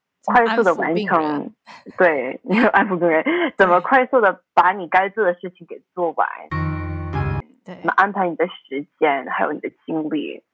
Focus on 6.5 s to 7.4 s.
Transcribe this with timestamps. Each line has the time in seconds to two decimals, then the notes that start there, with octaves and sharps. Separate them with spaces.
6.51 F2 D#3 C#6 A#6 D7
7.13 C#2 G2 G#5 D#7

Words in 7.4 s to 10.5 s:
对，怎么安排你的时间，还有你的精力？